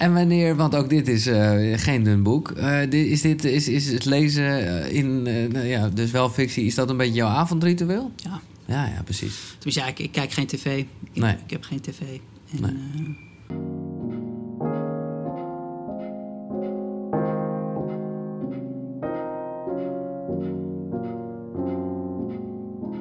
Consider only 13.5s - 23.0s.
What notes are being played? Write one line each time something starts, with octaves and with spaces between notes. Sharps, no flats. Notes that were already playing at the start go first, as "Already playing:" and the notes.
Already playing: F#2 D#3 A#3
A#2 G#3 D#4 F#4
D#3 A#3 C#4 G#4
F3 C4 F4
G#3 C4 F4 C5 D#5
G#3 C4 F#4 C#5
D#3 G#3 C4 F4 C5
D#3 G#3 C4 F#4 A#4
C3 F#3 C#4 F4
F3 C4 D#4 A#4 D#5
C#3 F#3 C#4 F4
F#2 D#3 F#3 A#3
A#2 F#3 A#3 F4
F#2 F3 C4
A#2 G#3 C4 F#4
C3 F3 G#3 D#4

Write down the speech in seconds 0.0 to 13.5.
En wanneer, want ook dit is eh, geen dun boek. Eh, dit, is, dit, is, is het lezen eh, in, eh, nou ja, dus wel fictie, is dat een beetje jouw avondritueel? Ja. Ja, ja, precies. Tenminste, ja, ik, ik kijk geen tv. Ik, Nee. ik heb geen tv. En, Nee.